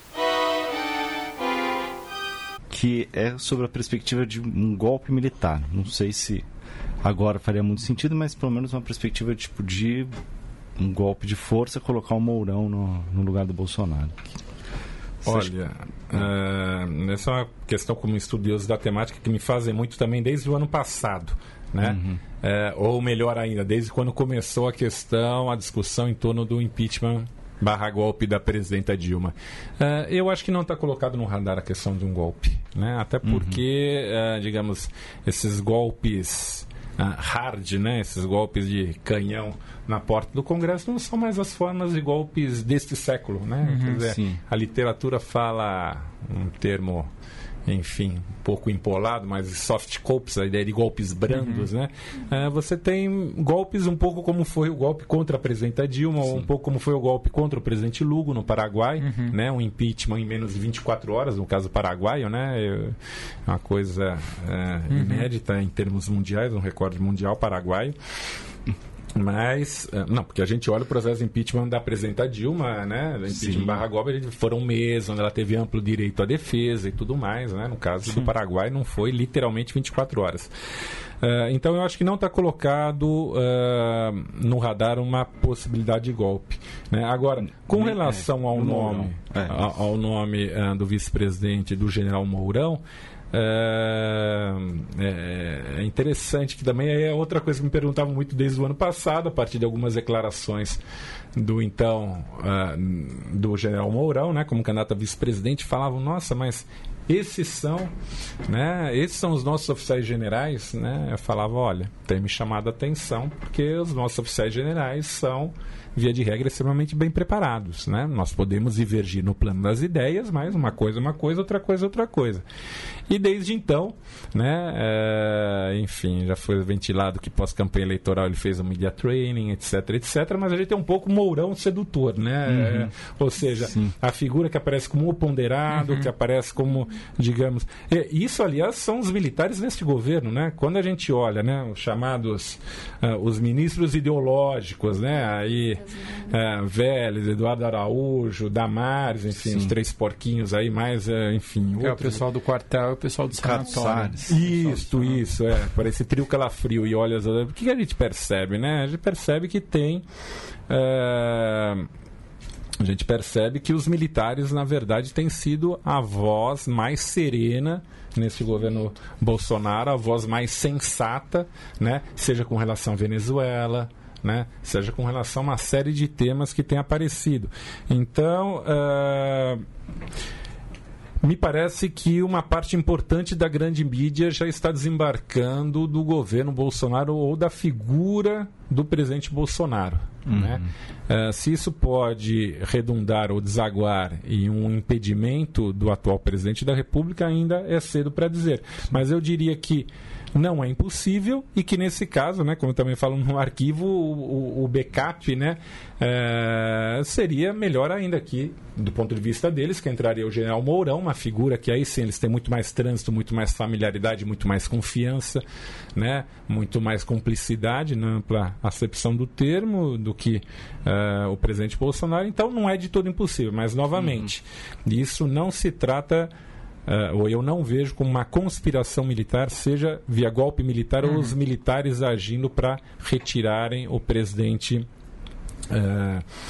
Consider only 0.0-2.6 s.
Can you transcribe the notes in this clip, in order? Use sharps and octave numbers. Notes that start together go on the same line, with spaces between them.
D#4 F#4 B4 D#5 E5
D4 D#4 A4 F#5 G5 A5
C4 F4 G4 G#4 B4
G4 D#6 G6